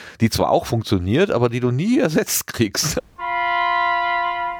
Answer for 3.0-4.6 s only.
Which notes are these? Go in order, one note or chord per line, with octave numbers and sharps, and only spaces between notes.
F4 B5 C6